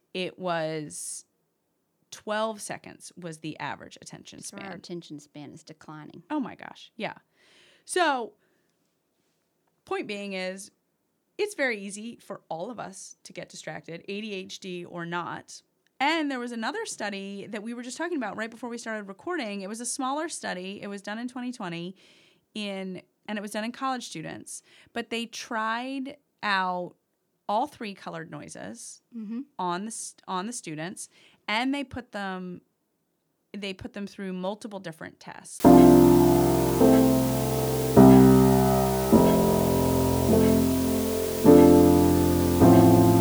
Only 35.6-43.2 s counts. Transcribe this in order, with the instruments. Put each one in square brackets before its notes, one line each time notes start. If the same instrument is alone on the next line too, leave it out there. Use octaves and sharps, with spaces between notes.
[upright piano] C2 C3 F3 D4 F4
C2 C3 A3 C4
C2 C3 G3
F1 F2 C3
F1 F2 C3 A3
F1 F2 F3 D4 A4
A1 A2 F3 C4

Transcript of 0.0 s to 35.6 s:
it was 12 seconds was the average attention So our span attention span is declining. Oh my gosh. Yeah. So, point being is, it's very easy for all of us to get distracted, ADHD or not. And there was another study that we were just talking about right before we started recording. It was a smaller study. It was done in 2020 in and it was done in college students, but they tried out all three colored noises Mm-hmm. on the on the students and they put them they put them through multiple different tests.